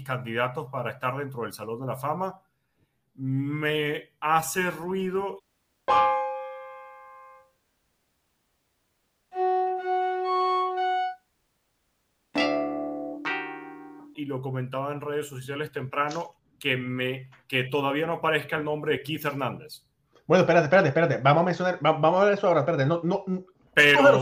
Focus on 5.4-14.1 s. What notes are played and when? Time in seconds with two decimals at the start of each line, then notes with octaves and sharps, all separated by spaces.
5.88 C5 G#5 C6 D6
9.33 F#4
9.79 F#4 F#5
10.25 C#6
10.77 F#5
12.36 D2 D4 E4 D5 E5 F5
13.25 D#3 F#4 G4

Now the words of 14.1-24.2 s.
y lo comentaba en redes sociales temprano, que, me, que todavía no aparezca el nombre de Keith Hernández bueno, espérate, espérate, espérate. Vamos a mencionar, vamos a ver eso ahora, espérate. No, no, pero, cógelo